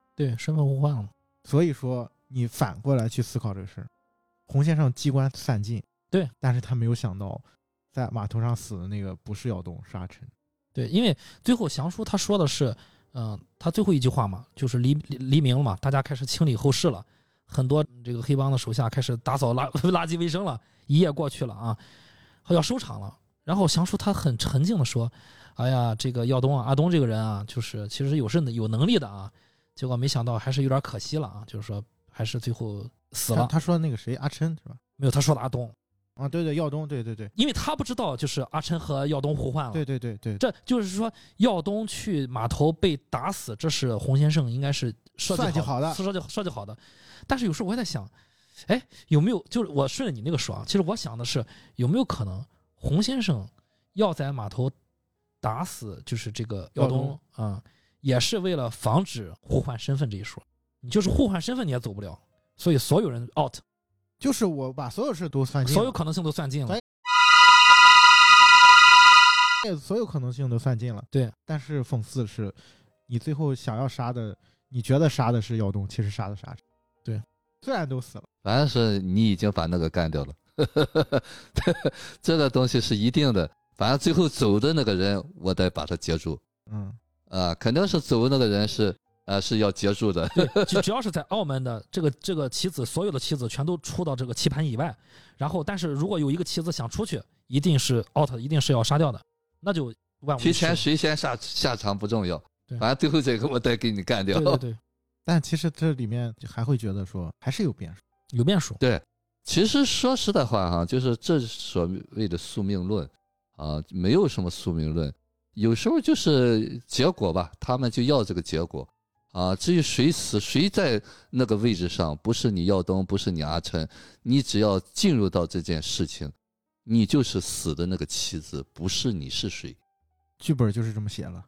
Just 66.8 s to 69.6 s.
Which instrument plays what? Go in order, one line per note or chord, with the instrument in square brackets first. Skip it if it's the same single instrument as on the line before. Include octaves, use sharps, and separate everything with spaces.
[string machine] B5 D#6 F6